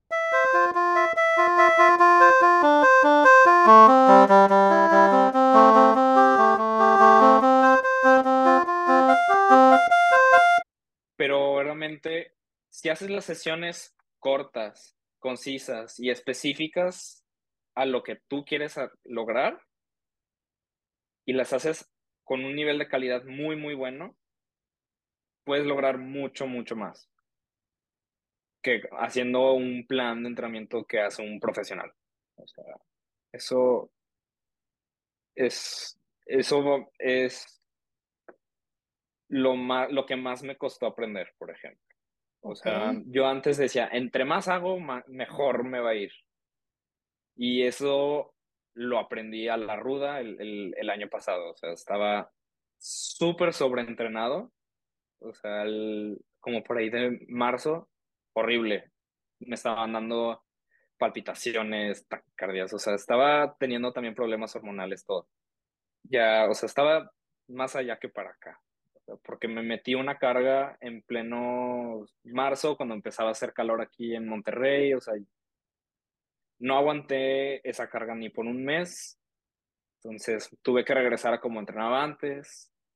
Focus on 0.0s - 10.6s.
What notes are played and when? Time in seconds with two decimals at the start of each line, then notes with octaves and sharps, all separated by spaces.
0.11 E5
0.33 C5
0.54 F4
0.75 F4
0.96 E5
1.17 E5
1.38 F4
1.58 E5
1.78 F4
1.99 F4
2.21 C5
2.41 F4
2.62 D4
2.82 C5
3.03 D4
3.24 C5
3.46 F4
3.66 A3
3.87 C4
4.08 G3
4.29 G3
4.50 G3
4.70 E4
4.91 G3
5.12 C4
5.34 C4
5.54 A3
5.75 C4
5.95 C4
6.16 G4
6.38 A3
6.58 A3
6.79 G4
6.99 A3
7.20 C4
7.41 C4
7.62 C5
7.84 C5
8.04 C4
8.25 C4
8.45 F4
8.67 F4
8.88 C4
9.08 F5
9.29 G4
9.50 C4
9.71 F5
9.91 F5
10.12 C5
10.33 F5